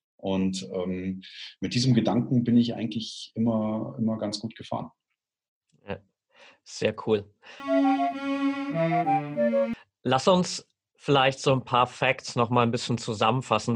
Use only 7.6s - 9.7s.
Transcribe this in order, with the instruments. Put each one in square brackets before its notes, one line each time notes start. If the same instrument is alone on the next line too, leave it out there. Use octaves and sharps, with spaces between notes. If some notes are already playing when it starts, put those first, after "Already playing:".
Already playing: [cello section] C#4
[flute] E5
G5
F5
[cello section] C#4
[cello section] E3 [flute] E5
[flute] F5
[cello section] D3 [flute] G5
[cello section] A#3 [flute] D5
[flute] C#5